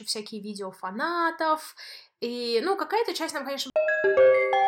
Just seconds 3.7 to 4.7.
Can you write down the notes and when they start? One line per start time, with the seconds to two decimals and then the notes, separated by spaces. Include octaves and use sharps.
3.76 D#5
3.88 G#6
4.04 G4
4.17 C5
4.34 C7
4.53 G5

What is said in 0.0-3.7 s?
всякие видео фанатов, и, ну, какая-то часть нам, конечно,